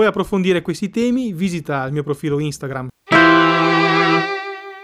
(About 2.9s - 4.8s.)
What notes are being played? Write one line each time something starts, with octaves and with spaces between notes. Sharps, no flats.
E3 E4 F4 G4 C5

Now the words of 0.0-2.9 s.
approfondire questi temi, visita il mio profilo Instagram